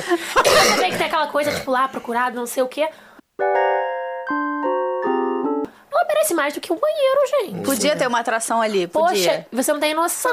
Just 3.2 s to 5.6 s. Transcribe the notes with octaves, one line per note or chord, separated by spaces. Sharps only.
G4 B4 D5 F#5 G#5
C5 F5 A#5 G#6 A#6
D4 C6 G6
F#4 C5 A#5
C4 F4 G4 G#4 A#5 A6
C#4 D4 A4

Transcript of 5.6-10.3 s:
Ela merece mais do que o banheiro, gente. Podia ter uma atração ali, podia. Poxa, você não tem noção.